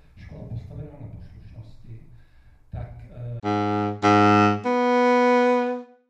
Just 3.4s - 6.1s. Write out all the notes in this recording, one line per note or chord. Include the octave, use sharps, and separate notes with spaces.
G#2
G#2
B3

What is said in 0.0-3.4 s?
škola postavená na poslušnosti, tak